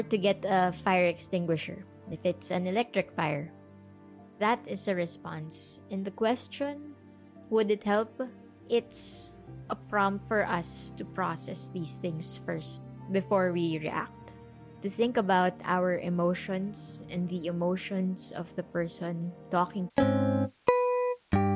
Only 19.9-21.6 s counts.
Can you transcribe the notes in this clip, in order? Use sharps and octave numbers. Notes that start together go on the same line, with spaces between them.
G#2 C4 C#4
B4
G2 G4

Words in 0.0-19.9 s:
to get a fire extinguisher if it's an electric fire. That is a response. And the question, would it help? It's a prompt for us to process these things first before we react. To think about our emotions and the emotions of the person talking